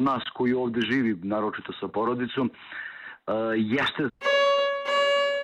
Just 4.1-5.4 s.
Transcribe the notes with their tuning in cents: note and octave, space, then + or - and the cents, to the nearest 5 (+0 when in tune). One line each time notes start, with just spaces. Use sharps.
C#5 +20
C#5 +35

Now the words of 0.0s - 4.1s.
od nas koji ovde živi, naročito sa porodicom, jeste